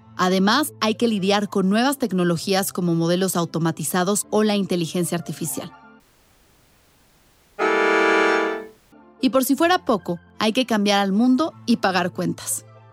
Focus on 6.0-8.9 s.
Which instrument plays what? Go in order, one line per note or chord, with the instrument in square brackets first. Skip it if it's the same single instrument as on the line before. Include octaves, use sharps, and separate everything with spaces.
[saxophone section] G3 G#3 A#3 E4 A4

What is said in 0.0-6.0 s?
Además, hay que lidiar con nuevas tecnologías como modelos automatizados o la inteligencia artificial.